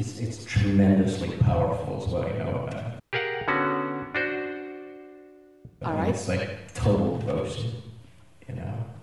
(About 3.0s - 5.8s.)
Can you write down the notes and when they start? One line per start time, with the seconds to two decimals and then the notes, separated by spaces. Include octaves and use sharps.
3.13 G4 G#4 A#4 F5 F#5
3.48 D3 B3 C#4 F#4
4.15 D4 F#4 C5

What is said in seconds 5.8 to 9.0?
I All mean, right. It's like total devotion, you know.